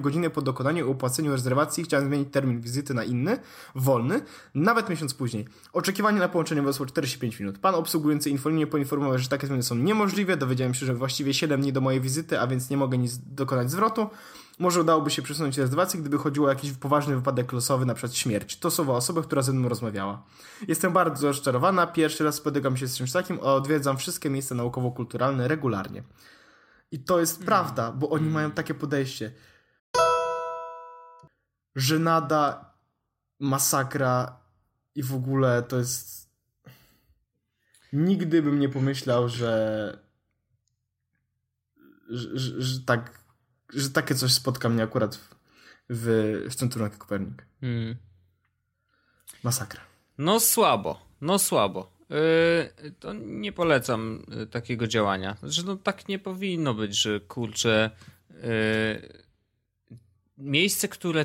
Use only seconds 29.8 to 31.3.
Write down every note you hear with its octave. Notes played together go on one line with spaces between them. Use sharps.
B4 E5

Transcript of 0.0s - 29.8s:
godziny po dokonaniu i opłaceniu rezerwacji chciałem zmienić termin wizyty na inny, wolny, nawet miesiąc później. Oczekiwanie na połączenie wysło 45 minut. Pan obsługujący infolinię poinformował, że takie zmiany są niemożliwe. Dowiedziałem się, że właściwie 7 dni do mojej wizyty, a więc nie mogę nic dokonać zwrotu. Może udałoby się przesunąć rezerwację, gdyby chodziło o jakiś poważny wypadek losowy, na przykład śmierć. To słowa osoby, która ze mną rozmawiała. Jestem bardzo rozczarowana, pierwszy raz spotykam się z czymś takim, a odwiedzam wszystkie miejsca naukowo-kulturalne regularnie. I to jest mm. prawda, bo oni mm. mają takie podejście.